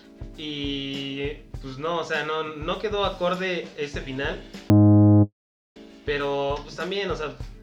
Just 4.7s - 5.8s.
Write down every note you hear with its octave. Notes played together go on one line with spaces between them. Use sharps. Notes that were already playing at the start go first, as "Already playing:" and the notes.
Already playing: G#2